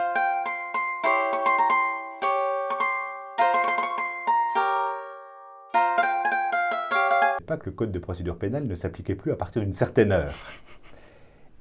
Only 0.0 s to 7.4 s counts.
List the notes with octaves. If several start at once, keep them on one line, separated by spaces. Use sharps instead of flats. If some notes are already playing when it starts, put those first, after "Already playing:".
Already playing: F4 C5
G5
C6
C6
E4 G4 C#5 C6
C#6
C6
A#5
C6
G4 C#5
C#6
C6
F4 C5 A#5
C6
C#6
C6
C6
C#6
C6
A#5
G4 A#4 C#5
F4 C5 A#5
F5
G5
G#5
G5
F5
E5
G4 C#5 F5
F5
G#5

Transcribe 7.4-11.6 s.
pas que le code de procédure pénale ne s'appliquait plus à partir d'une certaine heure.